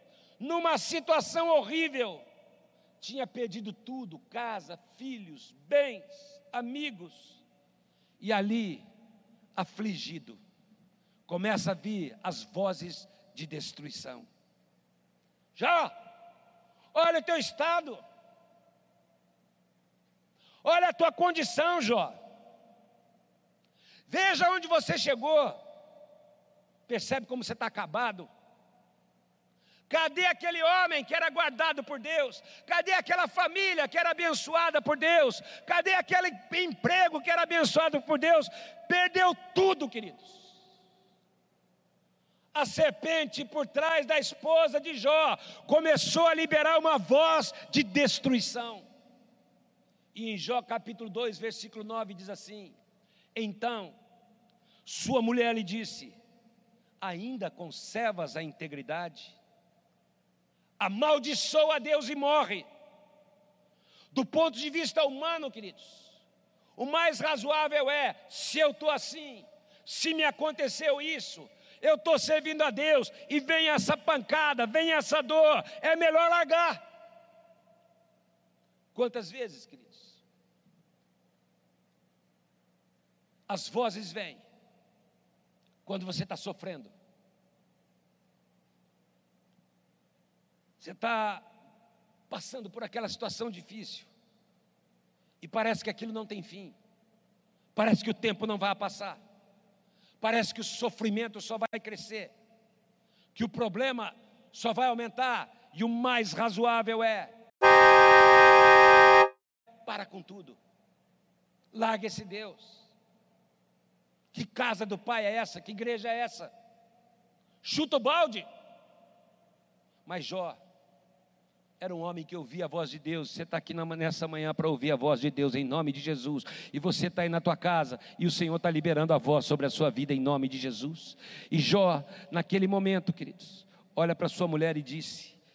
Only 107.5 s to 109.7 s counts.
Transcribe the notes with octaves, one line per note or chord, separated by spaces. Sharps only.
G4 C5 D#5 G#5 A#5